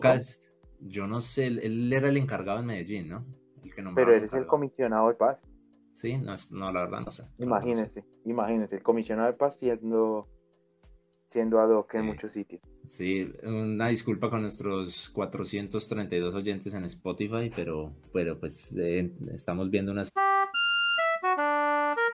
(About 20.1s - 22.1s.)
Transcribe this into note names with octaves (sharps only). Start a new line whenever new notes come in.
G4
F6
E5
F#4
D4
A#4